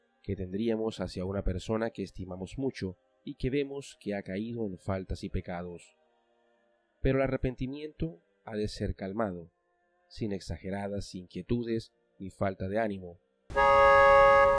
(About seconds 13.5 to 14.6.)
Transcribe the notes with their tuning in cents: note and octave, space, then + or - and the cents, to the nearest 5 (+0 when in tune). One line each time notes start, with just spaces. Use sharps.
G#4 +0 C#5 +0 A#5 +20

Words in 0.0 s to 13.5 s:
que tendríamos hacia una persona que estimamos mucho y que vemos que ha caído en faltas y pecados. Pero el arrepentimiento ha de ser calmado, sin exageradas inquietudes ni falta de ánimo,